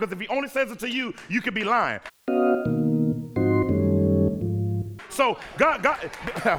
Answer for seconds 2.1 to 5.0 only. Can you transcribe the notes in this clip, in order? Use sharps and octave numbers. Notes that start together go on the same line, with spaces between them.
B3 C#4 F#4 D#5 F5
B2 D#3 A#3
G#2 F3 C4 D#4 F#4 C6
F#2 D#3 G3 A3 C#4
G#2 F3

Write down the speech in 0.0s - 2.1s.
Because if he only says it to you, you could be lying.